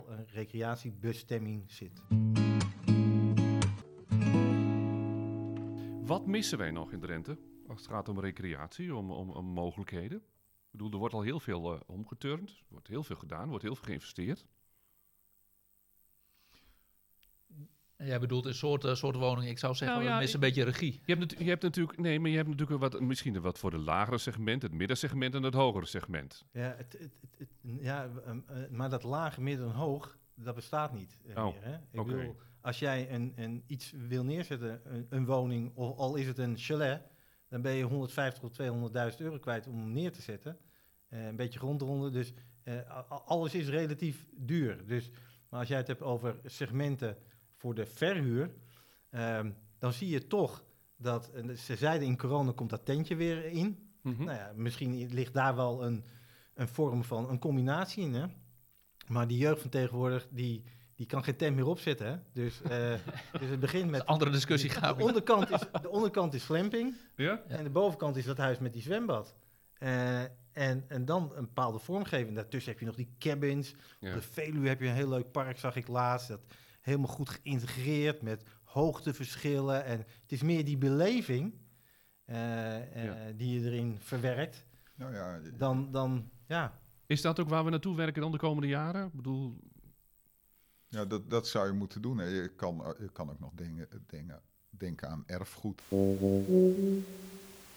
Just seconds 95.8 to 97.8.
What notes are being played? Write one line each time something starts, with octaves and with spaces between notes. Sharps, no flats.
G2
G2
F#3
G3